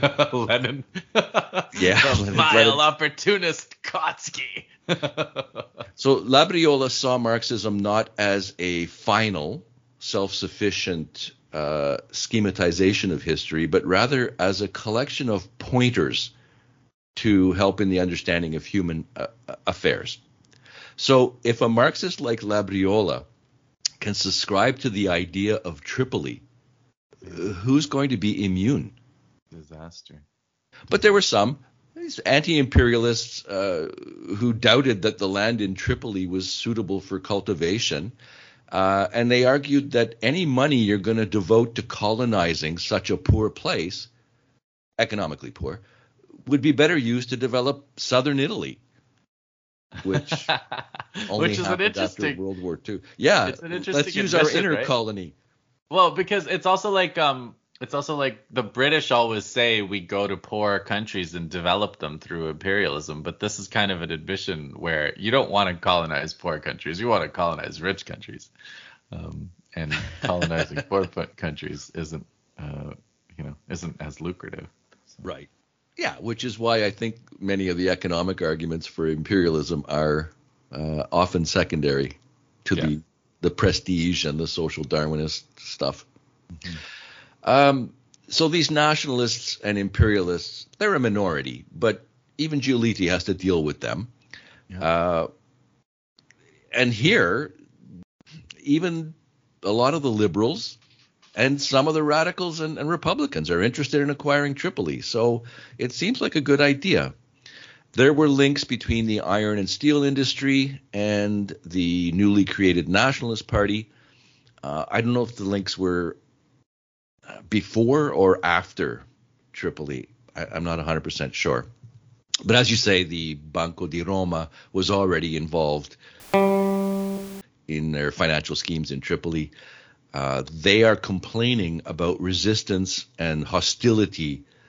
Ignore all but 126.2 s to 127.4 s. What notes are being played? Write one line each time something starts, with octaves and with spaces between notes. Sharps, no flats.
G3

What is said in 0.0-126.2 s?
Lenin, yeah, the vile opportunist Kautsky. so Labriola saw Marxism not as a final, self-sufficient uh, schematization of history, but rather as a collection of pointers to help in the understanding of human uh, affairs. So if a Marxist like Labriola can subscribe to the idea of Tripoli, who's going to be immune? Disaster. But there were some these anti-imperialists uh, who doubted that the land in Tripoli was suitable for cultivation uh, and they argued that any money you're going to devote to colonizing such a poor place, economically poor, would be better used to develop southern Italy, which only which is happened an interesting, after World War II. Yeah, let's use our inner right? colony. Well, because it's also like um, it's also like the British always say we go to poor countries and develop them through imperialism, but this is kind of an admission where you don't want to colonize poor countries, you want to colonize rich countries, um, and colonizing poor countries isn't, uh, you know, isn't as lucrative. So. Right. Yeah, which is why I think many of the economic arguments for imperialism are uh, often secondary to yeah. the the prestige and the social Darwinist stuff. Mm-hmm. Um, so these nationalists and imperialists, they're a minority, but even Giolitti has to deal with them. Yeah. Uh, and here, even a lot of the liberals and some of the radicals and, and, Republicans are interested in acquiring Tripoli. So it seems like a good idea. There were links between the iron and steel industry and the newly created Nationalist Party. Uh, I don't know if the links were before or after Tripoli. I, I'm not 100% sure. But as you say, the Banco di Roma was already involved